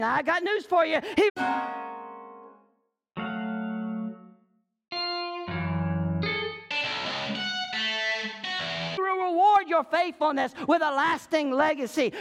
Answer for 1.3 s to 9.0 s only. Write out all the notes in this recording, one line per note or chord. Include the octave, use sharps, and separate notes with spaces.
G#3 A#3 C4 C#4 F#4
F#3 A3 F5 F#5
F4
F#2 E3
G#4 A4
D4
B1
C#2
F#5
A3
F#4
E2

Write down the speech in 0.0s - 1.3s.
I got news for you. He